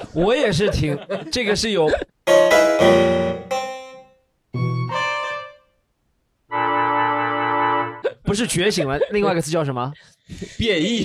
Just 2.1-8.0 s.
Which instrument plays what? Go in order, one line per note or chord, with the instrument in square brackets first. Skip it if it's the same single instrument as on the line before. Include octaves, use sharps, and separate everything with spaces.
[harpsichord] F3 D#4 F4 C#5
D#4 E4 G#4 B4 E5 F5
F2 A#2 F#3 G3
C4
[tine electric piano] B2 E3 [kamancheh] C#6
[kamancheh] C5 D5 [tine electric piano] A#5 C6
[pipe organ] A#2 D4 A4 B5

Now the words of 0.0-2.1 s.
我也是挺，这个是有，